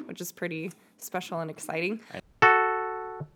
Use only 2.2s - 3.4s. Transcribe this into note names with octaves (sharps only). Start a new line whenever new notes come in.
F#4 A4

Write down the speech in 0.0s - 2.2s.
which is pretty special and exciting. I